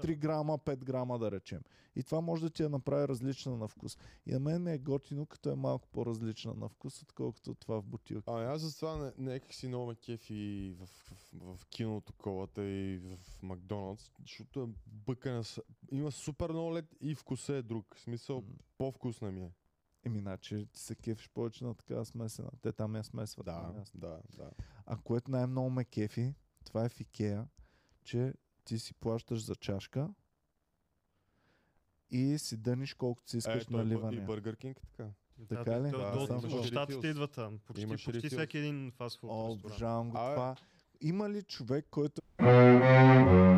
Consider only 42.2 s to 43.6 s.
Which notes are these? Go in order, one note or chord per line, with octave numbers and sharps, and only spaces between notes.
B2
C3
F#2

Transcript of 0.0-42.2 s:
3 грама, 5 грама да речем. И това може да ти я направи различна на вкус. И на мен ми е готино, като е малко по-различна на вкус, отколкото това в бутилка. А аз за това не, някак си много ме кефи в, в, в, киното колата и в Макдоналдс, защото е бъкана. Има супер много лед и вкуса е друг. В смисъл, М. по-вкусна ми е. Еми, значи ти се кефиш повече на такава смесена. Те там я смесват. Да, ясно. да, да. А което най-много ме кефи, това е в Икеа, че ти си плащаш за чашка и си дъниш колкото си искаш той наливане. И Бургер Кинг така. Така ли? Да, Да, от, щатите идват там. Почти, Имаш почти всеки един фастфуд О, обожавам го Абе. това. Има ли човек, който